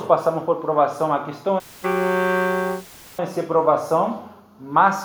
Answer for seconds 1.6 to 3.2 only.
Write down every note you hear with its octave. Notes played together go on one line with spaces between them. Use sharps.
F#3 G4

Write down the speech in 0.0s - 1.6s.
passamos por provação. A questão